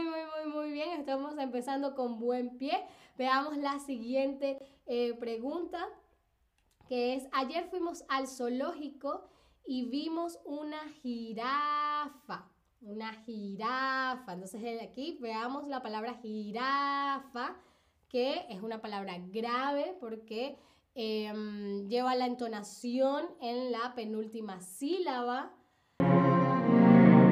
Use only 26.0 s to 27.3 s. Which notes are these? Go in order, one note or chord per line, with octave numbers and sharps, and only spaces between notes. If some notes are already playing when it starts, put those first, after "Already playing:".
Already playing: C#3 F3
C4
C3 D#3 F#3 A#3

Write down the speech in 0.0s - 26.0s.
muy, muy, muy bien. Estamos empezando con buen pie. Veamos la siguiente eh, pregunta que es, ayer fuimos al zoológico y vimos una jirafa una jirafa. Entonces aquí veamos la palabra jirafa, que es una palabra grave porque em, lleva la entonación en la penúltima sílaba.